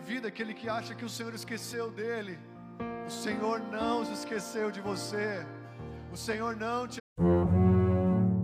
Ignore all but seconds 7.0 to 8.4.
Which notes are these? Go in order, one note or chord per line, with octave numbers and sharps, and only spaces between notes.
F2 F3
F#2 A2 F#3
A2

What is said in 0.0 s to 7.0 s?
vida àquele que acha que o Senhor esqueceu dele. O Senhor não se esqueceu de você. O Senhor não te